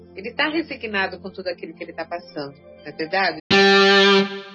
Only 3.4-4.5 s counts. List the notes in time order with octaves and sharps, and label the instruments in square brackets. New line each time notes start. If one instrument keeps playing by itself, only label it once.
[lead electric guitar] G3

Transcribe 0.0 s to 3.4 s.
Ele está resignado com tudo aquilo que ele está passando, não é verdade?